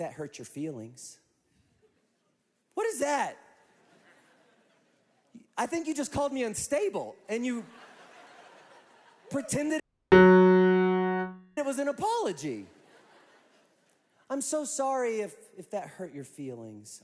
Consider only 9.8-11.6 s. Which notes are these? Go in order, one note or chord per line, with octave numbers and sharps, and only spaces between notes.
F#3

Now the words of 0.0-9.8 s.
that hurt your feelings. What is that? I think you just called me unstable and you pretended